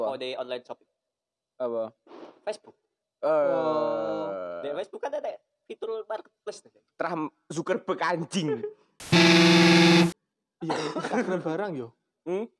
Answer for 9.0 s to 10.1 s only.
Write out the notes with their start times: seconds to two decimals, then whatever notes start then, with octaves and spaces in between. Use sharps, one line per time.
9.13 F3 E4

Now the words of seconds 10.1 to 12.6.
Iya, Instagram barang yo. Hmm?